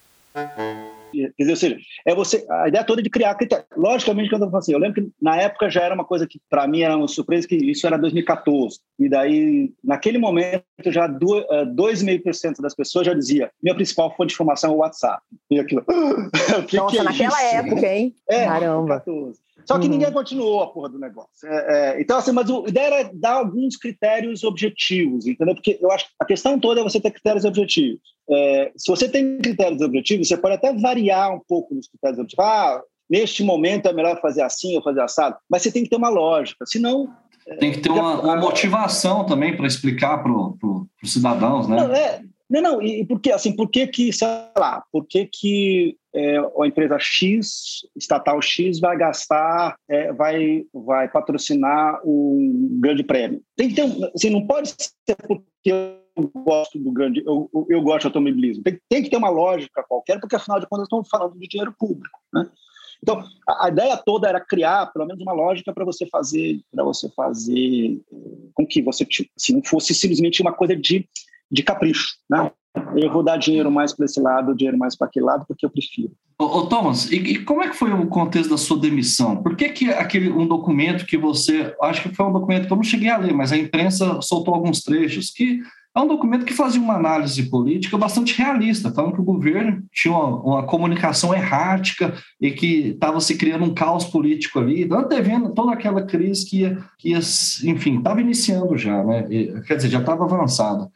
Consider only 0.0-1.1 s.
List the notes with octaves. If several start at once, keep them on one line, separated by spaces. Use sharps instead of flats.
D3
A2